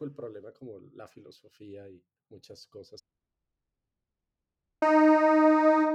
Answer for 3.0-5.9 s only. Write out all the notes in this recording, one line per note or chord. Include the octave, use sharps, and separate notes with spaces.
D#4